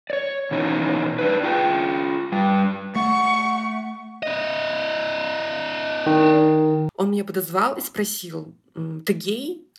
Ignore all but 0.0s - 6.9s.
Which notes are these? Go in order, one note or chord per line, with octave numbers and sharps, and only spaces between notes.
C#5 D5
B2 E3 C#4 D#4
D4 D#4 B4
F4 G#4 G5
G2 G3 G5
A3 F#5 C#6
D4 D#5
D#3